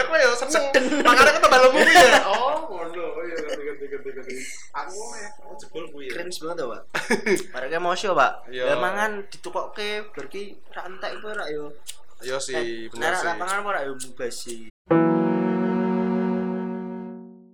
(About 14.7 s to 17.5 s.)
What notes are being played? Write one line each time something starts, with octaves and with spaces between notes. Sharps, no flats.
E3 F#3 A#3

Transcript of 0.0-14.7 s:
kowe ya seneng. Makane aku tambah lemu ya. Oh, ngono. Iya, ngerti ngerti ngerti. Aku ya, aku jebol kuwi. ya. keren banget tuh pak Barangnya mau sih pak Iya. ya mangan ditukokke berarti ra entek apa ra yo Iya sih, bener Nek sih. ra pangan apa ra yo mubasi